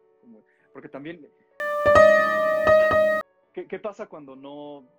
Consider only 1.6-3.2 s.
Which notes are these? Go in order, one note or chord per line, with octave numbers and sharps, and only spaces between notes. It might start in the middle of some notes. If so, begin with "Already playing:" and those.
Already playing: D5
D5
D#5
D#5
D#5